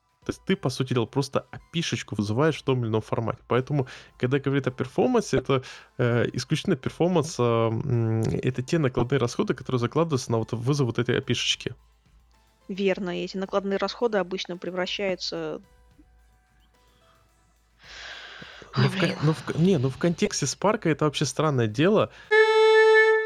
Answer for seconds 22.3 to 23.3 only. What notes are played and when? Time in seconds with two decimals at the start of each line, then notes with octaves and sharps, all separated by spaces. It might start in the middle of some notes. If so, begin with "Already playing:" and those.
22.32 A4